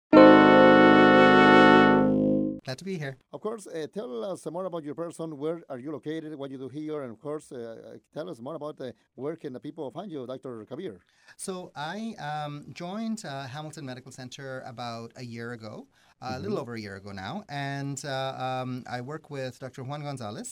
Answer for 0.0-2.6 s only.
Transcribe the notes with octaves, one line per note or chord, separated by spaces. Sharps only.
G#1 D4 D#4 F#4 A4 C5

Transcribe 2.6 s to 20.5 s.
Glad to be here. Of course, uh, tell us more about your person. Where are you located? What you do here? And of course, uh, tell us more about uh, where can the people find you, Dr. Kabir? So I um, joined uh, Hamilton Medical Center about a year ago, mm-hmm. a little over a year ago now. And uh, um, I work with Dr. Juan Gonzalez.